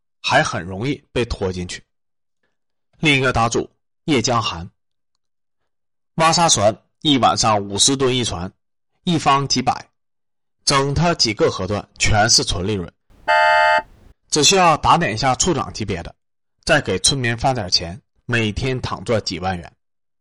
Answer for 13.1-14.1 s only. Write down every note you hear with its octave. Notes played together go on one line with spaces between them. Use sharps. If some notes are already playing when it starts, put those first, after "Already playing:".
D#5 F5 A5 F#6 G6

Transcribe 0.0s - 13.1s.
还很容易被拖进去。另一个打主叶江寒，挖沙船一晚上五十吨一船，一方几百，整他几个河段全是纯利润，